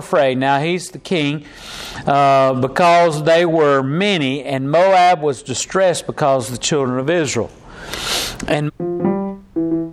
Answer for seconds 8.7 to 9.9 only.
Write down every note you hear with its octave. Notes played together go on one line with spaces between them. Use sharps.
F3
F3
G3
E3
E3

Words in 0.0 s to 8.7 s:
afraid. Now he's the king uh, because they were many, and Moab was distressed because of the children of Israel. And